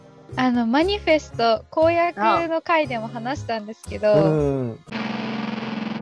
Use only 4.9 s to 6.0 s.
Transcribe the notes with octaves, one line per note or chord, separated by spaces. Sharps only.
C2 A2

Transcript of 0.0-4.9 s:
あの、マニフェスト、公約の回でも話したんですけど、うん。